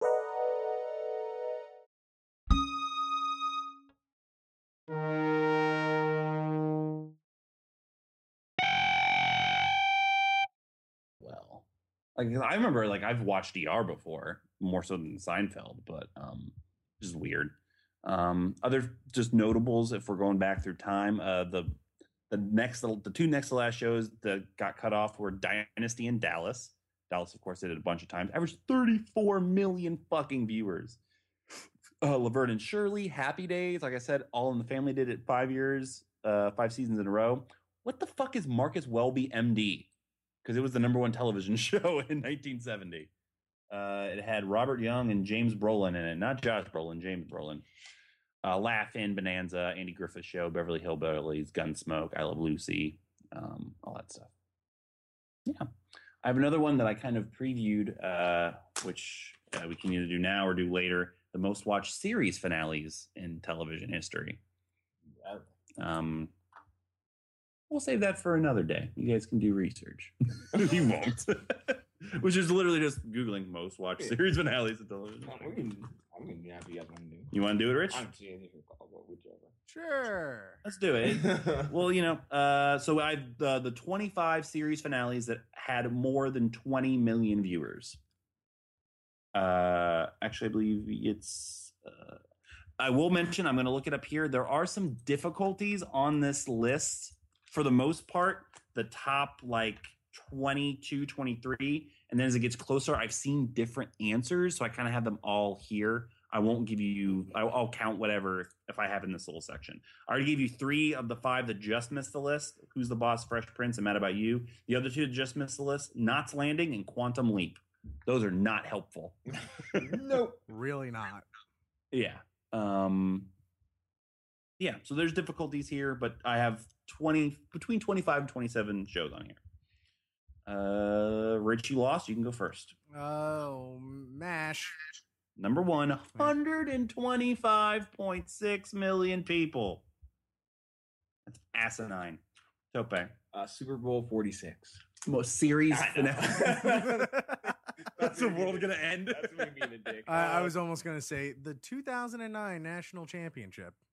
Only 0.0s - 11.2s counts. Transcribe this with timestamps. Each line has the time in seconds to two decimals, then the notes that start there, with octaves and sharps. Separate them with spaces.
0.01 A4 B4 D5 D#5 F#5 A#5
2.51 C#4 D#6
4.90 D#3 A#4
8.59 F#5 G5